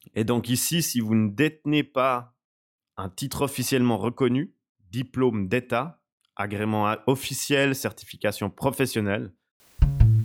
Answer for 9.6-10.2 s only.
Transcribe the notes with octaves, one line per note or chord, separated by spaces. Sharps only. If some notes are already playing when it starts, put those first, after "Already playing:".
C#3
A2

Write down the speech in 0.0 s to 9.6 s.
Et donc ici, si vous ne détenez pas un titre officiellement reconnu, diplôme d'État, agrément officiel, certification professionnelle,